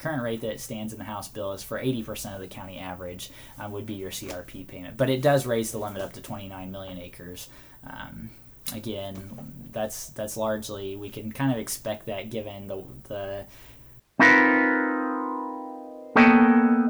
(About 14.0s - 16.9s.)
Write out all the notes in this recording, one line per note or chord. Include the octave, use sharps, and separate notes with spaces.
C4 D#4 F4 A#4 B4
A#3 B3 A4 C#5 D#5 G5